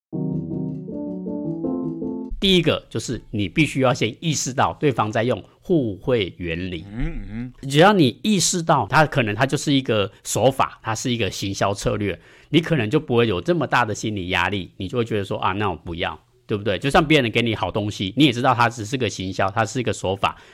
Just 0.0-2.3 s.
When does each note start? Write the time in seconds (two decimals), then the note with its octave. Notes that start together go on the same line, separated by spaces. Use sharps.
0.13 C3 D#3 F#3
0.31 E2
0.50 C3 D#3 F#3
0.69 F#3
0.88 A3 D4
1.07 F#3
1.26 A3 D4
1.44 E3
1.63 A3 C4 F4
1.82 E3
2.01 A3 C4 F4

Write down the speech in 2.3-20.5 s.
第一个就是你必须要先意识到对方在用互惠原理。嗯嗯。只要你意识到他可能他就是一个手法，他是一个行销策略，你可能就不会有这么大的心理压力，你就会觉得说啊，那我不要。对不对？就算别人给你好东西，你也知道它只是个行销，它是一个手法。